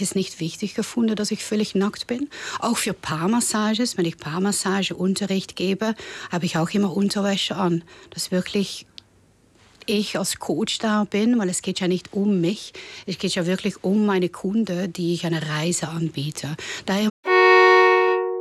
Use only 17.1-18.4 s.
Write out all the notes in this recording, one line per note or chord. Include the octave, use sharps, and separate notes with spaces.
F#4 A#4